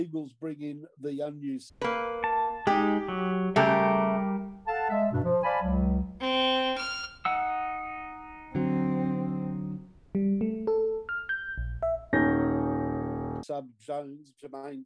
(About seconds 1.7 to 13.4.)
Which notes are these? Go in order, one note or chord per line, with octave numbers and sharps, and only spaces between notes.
A#3 B4
A5
G#3 D#4 G4
F#3
C#3 G3 A3 G4 A#4 G6
A4 F5 F#5 A5
G#3 E5
G2 B2 D4
F3
C5 D5 F5 G#5 A5 B5
C#2 F#3
C4
F6
D#4 F#5 E6
D3 F#3 C4
G3
A3
A4
F6
G6
A#1
E5
D#1 C#4 D#4 G6 A#6